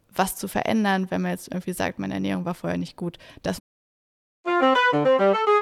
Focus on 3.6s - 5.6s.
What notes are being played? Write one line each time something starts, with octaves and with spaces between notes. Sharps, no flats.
F4
C4
B4
D3
C4
G3
A4
G#4